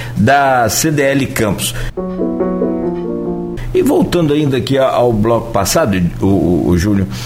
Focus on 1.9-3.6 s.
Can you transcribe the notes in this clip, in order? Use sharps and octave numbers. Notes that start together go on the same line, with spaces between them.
F#3
B3 E4
F#3
B3 E4
F3
A#3 D4
F3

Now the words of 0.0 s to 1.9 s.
da CDL Campos.